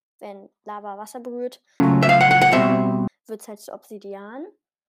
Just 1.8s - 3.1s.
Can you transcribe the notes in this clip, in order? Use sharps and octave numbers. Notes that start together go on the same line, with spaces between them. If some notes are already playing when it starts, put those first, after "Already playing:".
Already playing: C#3 F#3 A3 C#4 F4
E5
F5
F#5
F#5
F#5
B2 G3 C4 E5